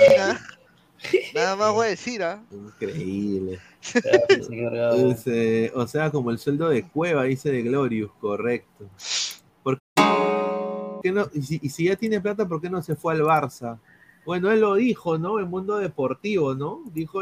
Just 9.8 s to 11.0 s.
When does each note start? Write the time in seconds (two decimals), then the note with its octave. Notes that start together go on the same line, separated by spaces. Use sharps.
9.97 F#3 G#3 D#4